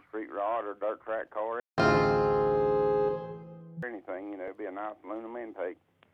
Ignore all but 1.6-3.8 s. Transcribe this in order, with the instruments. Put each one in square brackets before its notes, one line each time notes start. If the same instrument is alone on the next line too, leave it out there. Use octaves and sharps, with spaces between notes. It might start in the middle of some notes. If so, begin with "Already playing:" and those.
[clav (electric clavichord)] A1 D2 D#4 [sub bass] E3 [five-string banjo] C4 F4 [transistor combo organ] G#4 C5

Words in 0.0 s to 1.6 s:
street rod or dirt track car